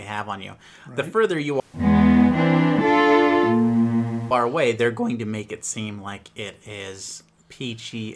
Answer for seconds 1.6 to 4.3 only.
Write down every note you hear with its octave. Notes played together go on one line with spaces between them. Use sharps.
E2 G#3 B3
E3 C4 D4
D4 F4 A4
A#2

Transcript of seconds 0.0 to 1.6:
have on you. The further you